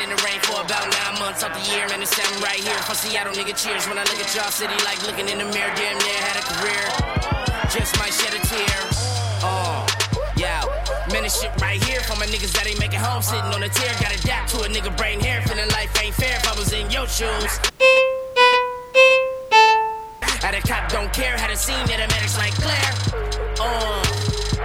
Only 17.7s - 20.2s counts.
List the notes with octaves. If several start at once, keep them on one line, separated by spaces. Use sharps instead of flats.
C5
B4
C5
A4